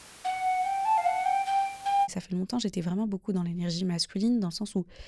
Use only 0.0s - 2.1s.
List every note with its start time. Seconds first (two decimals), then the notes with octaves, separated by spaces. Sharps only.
0.25 F#5
0.65 G5
0.85 A5
0.97 F5
1.06 F#5
1.25 G5
1.46 G5
1.86 G5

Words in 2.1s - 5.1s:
Ça fait longtemps, j'étais vraiment beaucoup dans l'énergie masculine, dans le sens où,